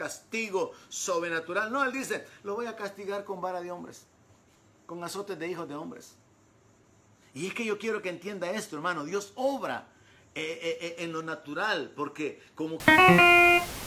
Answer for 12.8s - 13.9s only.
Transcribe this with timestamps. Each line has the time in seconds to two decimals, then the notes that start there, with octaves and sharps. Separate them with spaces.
12.88 D#4
12.98 F#4
13.08 F3
13.18 F4